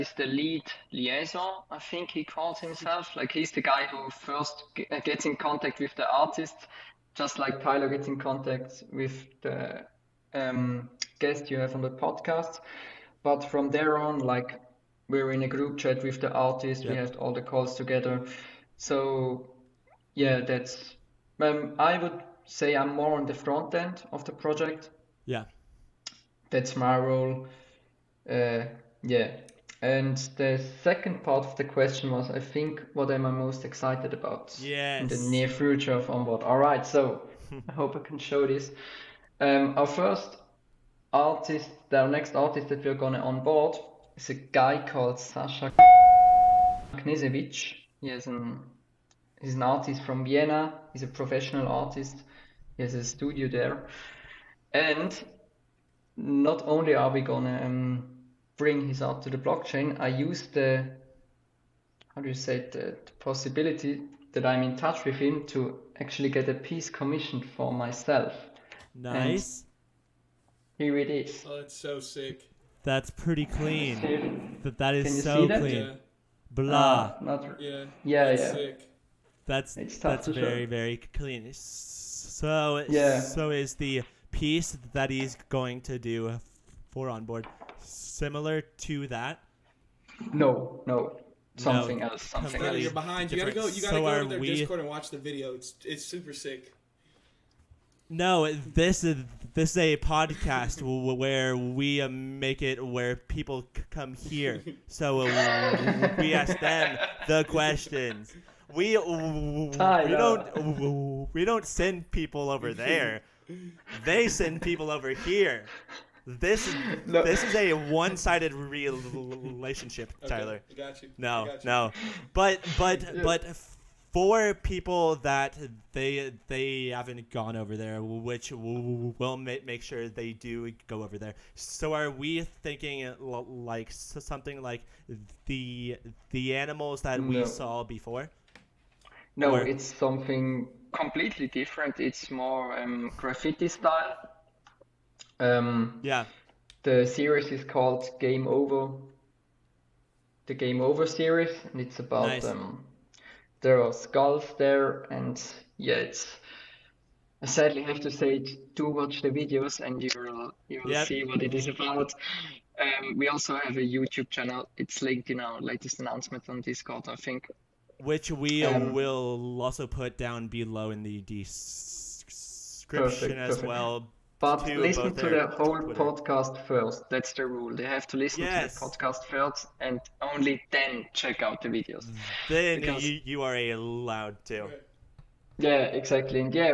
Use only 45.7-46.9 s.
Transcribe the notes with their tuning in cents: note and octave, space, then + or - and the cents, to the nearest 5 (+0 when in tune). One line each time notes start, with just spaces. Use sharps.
F#5 -25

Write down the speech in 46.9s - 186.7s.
Knežević. He has an, he's an artist from Vienna. He's a professional artist. He has a studio there. And not only are we gonna um, bring his art to the blockchain, I use the how do you say it, the, the possibility that I'm in touch with him to actually get a piece commissioned for myself. Nice. Here it is. Oh, that's so sick. That's pretty clean. That that Can you so see that? clean. Yeah, Blah. Ah, not yeah. Yeah, that's yeah. sick. That's It's tough that's to show. very very clean. So Yeah. so is the piece that he's going to do for onboard similar to that? no, no, something else, something else. you're behind. You gotta go. You gotta So go are to their we- Discord and watch the video. It's it's super sick. No, this is this is a podcast where we uh, make it where people c- come here. So uh, we ask them the questions. We we don't we don't send people over there. They send people over here. This is No. this is a one-sided relationship, Tyler. I got you. No, got you. no. But but but for people that they they haven't gone over there, which will ma- make sure they do go over there. So are we thinking like something like the the animals that we saw before? No, Or- it's something completely different. It's more um, graffiti style. Um, Yeah. the series is called Game Over. The Game Over series, and it's about Nice. um, there are skulls there, and yeah, it's. I sadly have to say, do watch the videos, and you will you will Yep. see what it is about. Um, we also have a YouTube channel. It's linked in our latest announcement on Discord, I think. Which we Um, will also put down below in the description Perfect, as perfect. well. But to listen to the whole Twitter. podcast first. That's the rule. They have to listen Yes. to the podcast first and only then check out the videos. Then Because- you, you are allowed to. Yeah, exactly. And yeah,